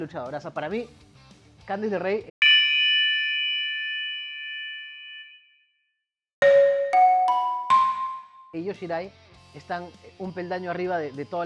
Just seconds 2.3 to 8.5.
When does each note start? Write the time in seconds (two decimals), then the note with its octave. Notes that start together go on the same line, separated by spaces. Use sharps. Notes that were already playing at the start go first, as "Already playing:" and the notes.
2.42 A6 D7 D#7 F#7
6.42 C#5
6.93 F#5
7.28 B5
7.70 C6